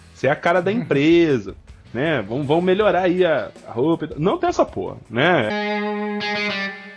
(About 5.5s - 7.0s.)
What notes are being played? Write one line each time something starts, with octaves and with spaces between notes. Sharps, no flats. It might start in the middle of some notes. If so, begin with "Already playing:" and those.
Already playing: G#3
G#3
G#3
G3